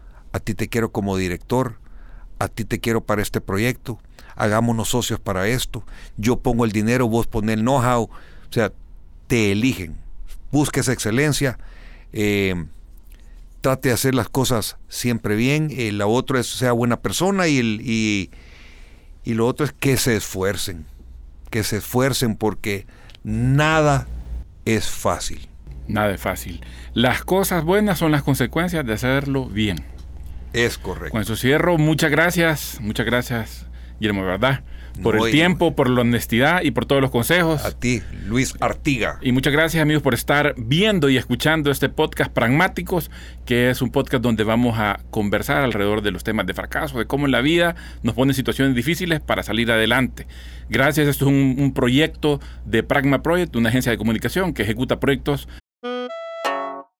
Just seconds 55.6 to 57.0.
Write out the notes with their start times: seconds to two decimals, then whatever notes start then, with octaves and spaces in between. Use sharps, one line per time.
55.84 B3
56.09 E5
56.45 C#3 F#3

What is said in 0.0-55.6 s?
a ti te quiero como director, a ti te quiero para este proyecto, hagámonos socios para esto, yo pongo el dinero, vos pones el know-how, o sea, te eligen, busques excelencia, eh, trate de hacer las cosas siempre bien, eh, la otra es sea buena persona y, el, y, y lo otro es que se esfuercen, que se esfuercen porque nada es fácil. Nada es fácil. Las cosas buenas son las consecuencias de hacerlo bien. Es correcto. Con eso cierro. Muchas gracias. Muchas gracias, Guillermo, ¿verdad? Por el tiempo, por la honestidad y por todos los consejos. A ti, Luis Artiga. Y muchas gracias, amigos, por estar viendo y escuchando este podcast Pragmáticos, que es un podcast donde vamos a conversar alrededor de los temas de fracaso, de cómo en la vida nos ponen situaciones difíciles para salir adelante. Gracias, esto es un, proyecto de Pragma Project, una agencia de comunicación que ejecuta proyectos